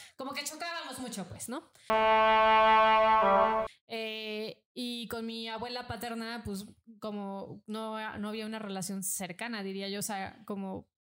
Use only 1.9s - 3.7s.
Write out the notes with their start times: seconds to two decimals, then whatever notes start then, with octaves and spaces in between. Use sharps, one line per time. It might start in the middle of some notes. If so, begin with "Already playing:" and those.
Already playing: A3
3.22 G3
3.37 A3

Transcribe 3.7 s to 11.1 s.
Eh, y con mi abuela paterna, pues como no, no había una relación cercana, diría yo, o sea, como